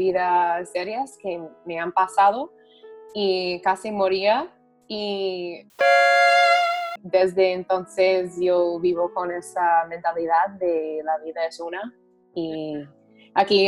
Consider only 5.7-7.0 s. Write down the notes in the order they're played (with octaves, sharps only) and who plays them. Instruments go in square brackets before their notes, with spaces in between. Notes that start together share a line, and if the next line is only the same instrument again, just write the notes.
[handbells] C#5 [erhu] F5